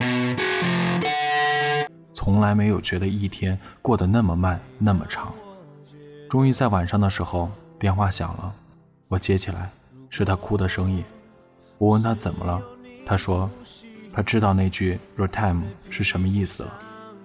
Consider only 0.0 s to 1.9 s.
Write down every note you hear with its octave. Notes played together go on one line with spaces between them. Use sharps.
B2
F#4 G#4
C3 F3
A4 F#5